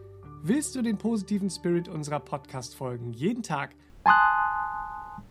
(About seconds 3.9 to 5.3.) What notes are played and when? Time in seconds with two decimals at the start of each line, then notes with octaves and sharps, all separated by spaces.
4.06 G#5 A5 C6 D#6 F#6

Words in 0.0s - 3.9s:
Willst du den positiven Spirit unserer Podcast-Folgen jeden Tag